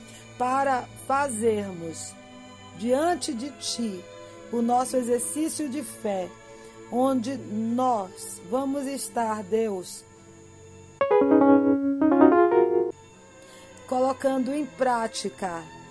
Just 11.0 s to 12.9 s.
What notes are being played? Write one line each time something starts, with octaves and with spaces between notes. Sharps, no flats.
C#5
G#4 B4
C#4
D#4
C#4
D#4
C#4 F4
D#4 F#4
F4 G#4
F#4 A#4